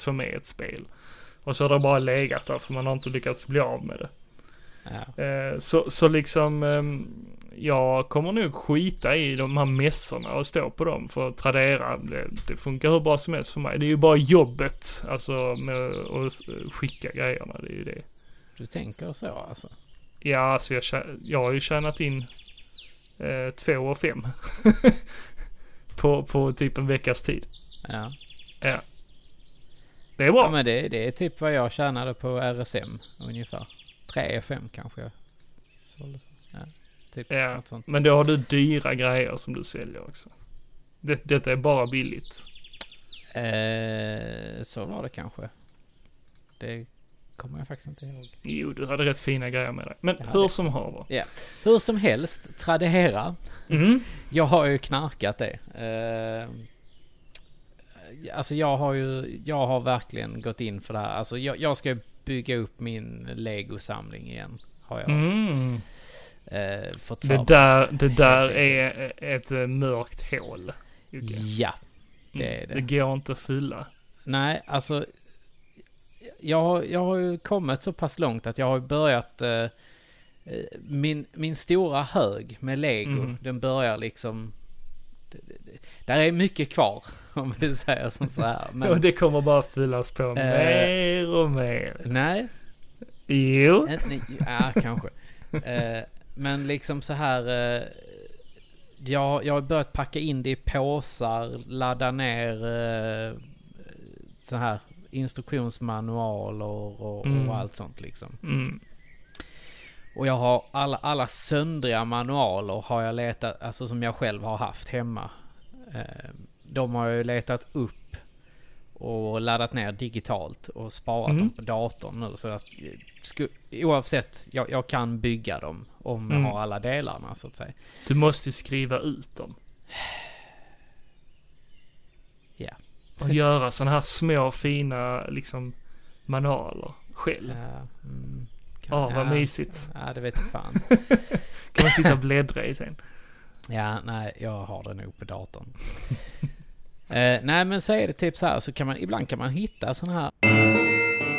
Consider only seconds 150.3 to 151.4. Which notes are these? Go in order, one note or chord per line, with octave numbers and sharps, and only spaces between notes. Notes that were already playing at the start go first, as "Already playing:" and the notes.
A2 D3 C7 E7
A#4
D3